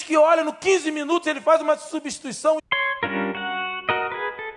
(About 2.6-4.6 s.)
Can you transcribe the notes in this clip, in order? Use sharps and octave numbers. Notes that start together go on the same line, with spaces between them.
C#5 C6
G3 C#4 D4 F4 A#4
F#4 F#5
F#4 A#4 D#5
G#4 B4
A4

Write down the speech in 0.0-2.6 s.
que olham no 15 minutos ele faz uma substituição